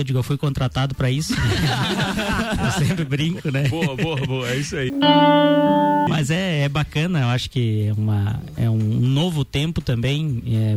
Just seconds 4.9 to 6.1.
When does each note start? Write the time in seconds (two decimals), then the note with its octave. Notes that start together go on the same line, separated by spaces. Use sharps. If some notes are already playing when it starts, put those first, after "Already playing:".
Already playing: C#4
5.02 E3 D4
5.35 C#4
5.66 G3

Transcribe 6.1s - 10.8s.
Mas é, é bacana, eu acho que é, uma, é um novo tempo também, é,